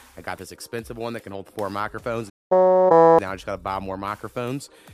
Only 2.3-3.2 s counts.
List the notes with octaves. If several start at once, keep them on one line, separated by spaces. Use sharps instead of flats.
F#3
E3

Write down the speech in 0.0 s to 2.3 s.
I got this expensive one that can hold four microphones.